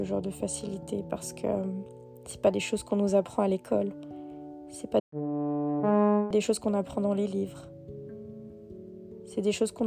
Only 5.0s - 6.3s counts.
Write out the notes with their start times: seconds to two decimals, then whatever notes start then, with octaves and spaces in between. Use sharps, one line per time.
5.14 D3
5.82 G#3